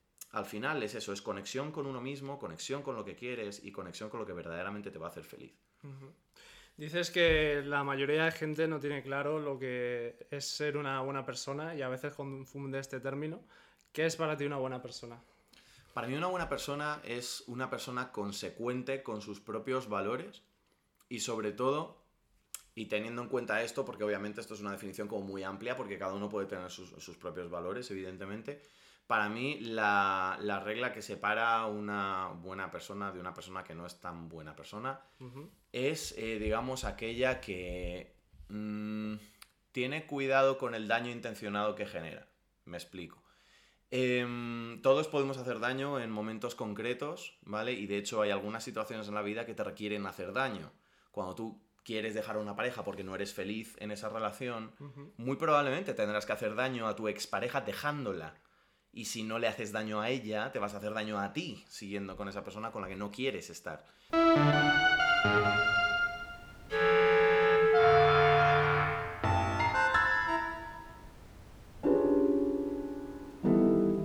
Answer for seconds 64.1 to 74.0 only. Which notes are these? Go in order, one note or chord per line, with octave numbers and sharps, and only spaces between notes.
E4
D3
F#5
F5
G#2
F5
E3 F3 A4 C#5
F2 A2 D3 F5
A1 A5
A#5 C7
C5 A5 F#6
B5 E6 G#6 A6
E4 A#5
C#4 D4 F4 G4 G#4 B4
D#3 E3 G3 B3 E4 A4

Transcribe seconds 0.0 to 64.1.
al final es eso, es conexión con uno mismo, conexión con lo que quieres y conexión con lo que verdaderamente te va a hacer feliz. Dices que la mayoría de gente no tiene claro lo que es ser una buena persona y a veces confunde este término. ¿Qué es para ti una buena persona? Para mí una buena persona es una persona consecuente con sus propios valores y sobre todo, y teniendo en cuenta esto, porque obviamente esto es una definición como muy amplia, porque cada uno puede tener sus, propios valores, evidentemente, para mí la, regla que separa una buena persona de una persona que no es tan buena persona es, eh, digamos, aquella que mm, tiene cuidado con el daño intencionado que genera. Me explico. Em, todos podemos hacer daño en momentos concretos, ¿vale? Y de hecho hay algunas situaciones en la vida que te requieren hacer daño. Cuando tú quieres dejar a una pareja porque no eres feliz en esa relación, muy probablemente tendrás que hacer daño a tu expareja dejándola. Y si no le haces daño a ella, te vas a hacer daño a ti siguiendo con esa persona con la que no quieres estar.